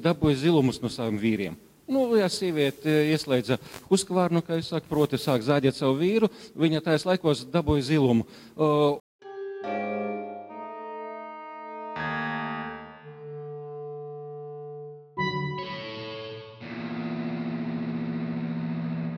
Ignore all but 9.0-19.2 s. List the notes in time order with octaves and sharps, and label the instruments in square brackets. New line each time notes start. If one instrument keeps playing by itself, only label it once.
[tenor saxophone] G4 [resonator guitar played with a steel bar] G#4
[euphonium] G#2 [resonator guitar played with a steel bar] D4 F4 C#5 [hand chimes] F5 D7
[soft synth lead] A3 [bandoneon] D#4
[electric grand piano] D#2 G#6
[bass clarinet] D3
[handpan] D3 F#3 F#4 [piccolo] B5
[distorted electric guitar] A4 C#5
E2 A#2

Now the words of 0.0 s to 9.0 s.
dabūja zilumus no saviem vīriem. Nu, ja sieviete ieslēdza uzkvārnu, kā jūs sakat, proti, sāk zāģēt savu vīru, viņa tajos laikos dabūja zilumu uh,